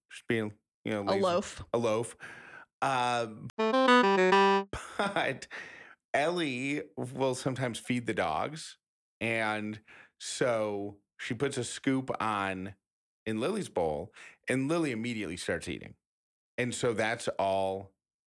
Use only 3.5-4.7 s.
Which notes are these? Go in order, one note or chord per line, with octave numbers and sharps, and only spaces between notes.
A3
C4
B3
G3
F#3
G3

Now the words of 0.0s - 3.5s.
just being you know lazy, a loaf. A loaf uh,